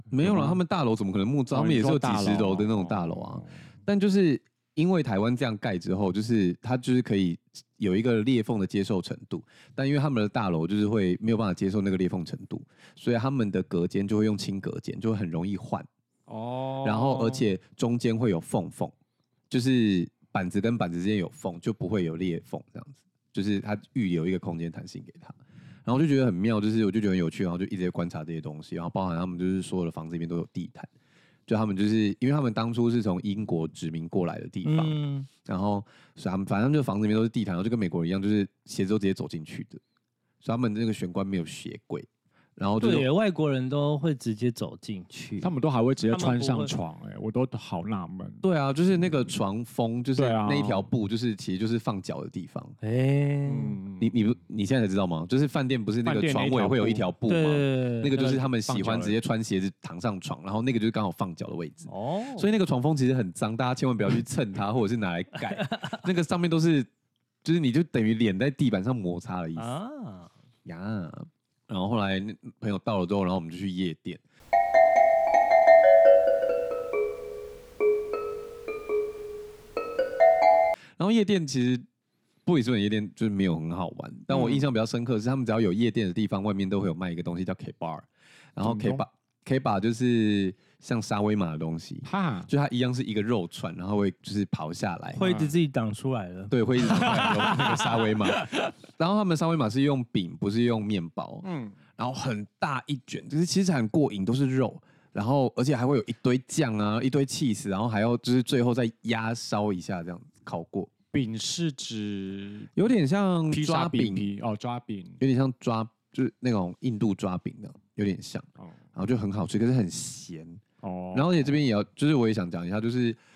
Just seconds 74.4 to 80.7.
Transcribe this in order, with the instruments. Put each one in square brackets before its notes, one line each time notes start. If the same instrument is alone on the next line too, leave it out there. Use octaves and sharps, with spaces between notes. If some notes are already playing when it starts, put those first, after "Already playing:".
[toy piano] F5 G5
E5 F#5
F5 G5
G#5
F5 G5
E5 F#5
E5 F#5
C#5 D#5
B4 C#5
C5
C5
B4
A#4
G#4
G#4
A#4
A4
G#4
A#4
C5
E5 F#5
F#5 G#5